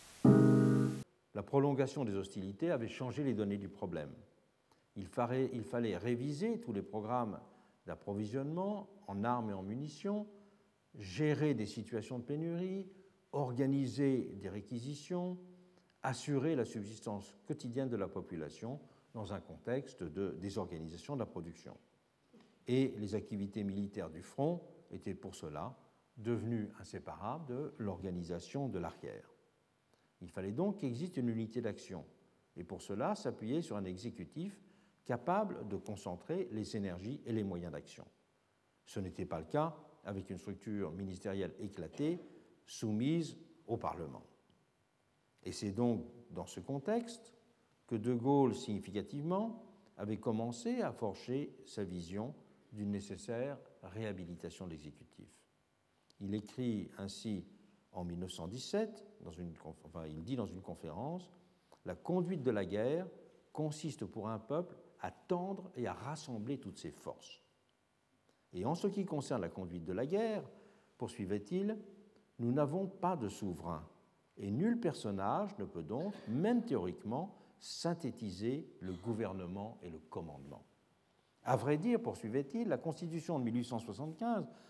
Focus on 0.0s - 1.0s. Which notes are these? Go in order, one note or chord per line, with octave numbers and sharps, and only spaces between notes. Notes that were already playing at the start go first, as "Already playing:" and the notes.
C3 D#3 G#3